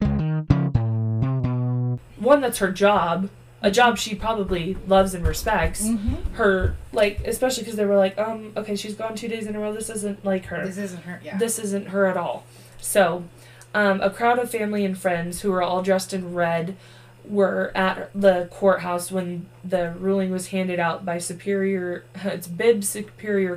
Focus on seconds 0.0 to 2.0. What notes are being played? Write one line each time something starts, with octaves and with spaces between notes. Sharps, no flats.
C#2 G#3
D#3
C#3 F3 C#4
A2
C3
B2